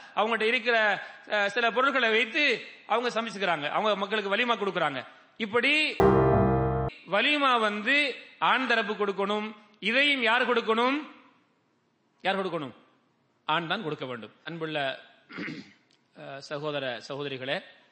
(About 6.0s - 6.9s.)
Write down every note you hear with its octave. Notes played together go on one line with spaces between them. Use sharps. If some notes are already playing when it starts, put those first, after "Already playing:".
Already playing: C2 D#3 F4 G4
C2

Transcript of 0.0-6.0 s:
அவங்கள்ட்ட இருக்கிற சில பொருட்களை வைத்து அவங்க சமைச்சுக்கிறாங்க. அவங்க மக்களுக்கு வலிமா கொடுக்கறாங்க. இப்படி